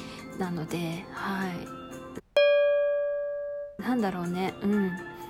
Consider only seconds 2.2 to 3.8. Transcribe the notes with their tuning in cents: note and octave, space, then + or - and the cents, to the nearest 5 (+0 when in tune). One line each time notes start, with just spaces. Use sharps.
D5 -25